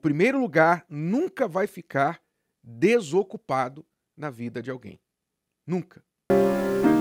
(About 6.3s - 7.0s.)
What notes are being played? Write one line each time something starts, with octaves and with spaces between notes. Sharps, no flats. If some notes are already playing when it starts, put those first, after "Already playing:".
Already playing: C3 G3 C#4 F4
D#3 A#3 D#4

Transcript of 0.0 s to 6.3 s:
primeiro lugar nunca vai ficar desocupado na vida de alguém. Nunca.